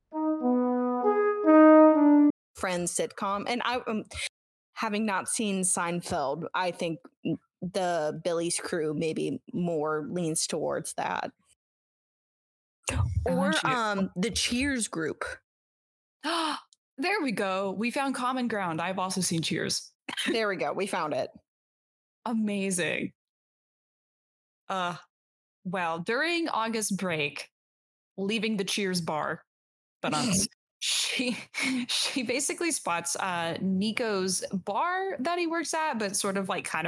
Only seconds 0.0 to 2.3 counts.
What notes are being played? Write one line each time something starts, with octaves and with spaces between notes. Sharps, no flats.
D#4
B3
G#4
D#4
D4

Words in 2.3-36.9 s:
Friends sitcom. And I, um, having not seen Seinfeld, I think the Billy's crew maybe more leans towards that. Or um the Cheers group. there we go. We found common ground. I've also seen Cheers. there we go. We found it. Amazing. Uh well, during August break, leaving the Cheers bar, but she she basically spots uh Niko's bar that he works at, but sort of like kind